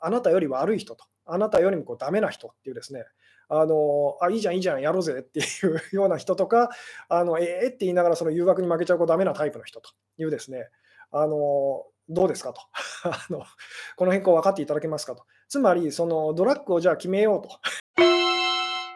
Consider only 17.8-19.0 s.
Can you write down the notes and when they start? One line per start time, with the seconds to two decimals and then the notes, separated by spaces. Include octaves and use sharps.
17.98 F4 E5 F#5 C6 E6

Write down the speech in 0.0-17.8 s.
あなたより悪い人と、あなたよりもこうダメな人っていうですね、あのあいいじゃん、いいじゃん、やろうぜっていう ような人とか、あのえー、って言いながらその誘惑に負けちゃうこうダメなタイプの人というですね、あのどうですかとあの、この辺こう分かっていただけますかと。つまり、そのドラッグをじゃあ決めようと